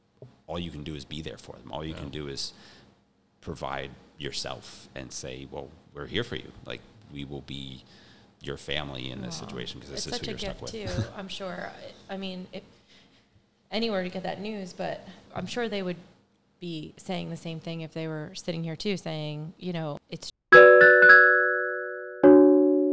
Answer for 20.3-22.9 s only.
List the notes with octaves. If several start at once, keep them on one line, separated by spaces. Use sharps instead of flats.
F#4 B4 D5 E6 G#6
F#6 A6
F#6
E6 G#6
D4 F#4 C#5